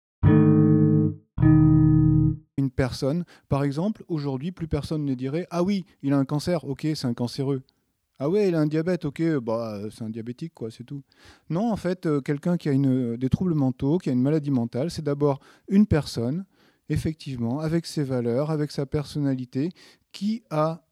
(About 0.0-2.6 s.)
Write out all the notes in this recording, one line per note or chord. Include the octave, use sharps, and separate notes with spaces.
G#2 D3 D#3 A3
E1 D#3